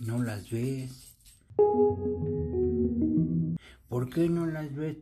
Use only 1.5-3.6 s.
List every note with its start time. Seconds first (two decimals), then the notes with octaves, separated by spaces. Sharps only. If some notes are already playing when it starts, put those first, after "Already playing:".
1.59 G#4
1.74 B3
1.90 F#2
2.05 B3
2.22 D#3
2.38 E2
2.53 F#4
2.69 A#3
2.85 B3
3.02 D#4
3.17 E3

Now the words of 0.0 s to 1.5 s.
¿No las ves?